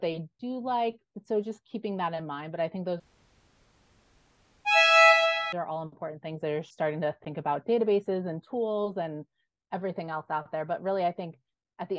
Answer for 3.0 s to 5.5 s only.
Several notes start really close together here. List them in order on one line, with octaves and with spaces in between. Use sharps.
G#5 E6 E5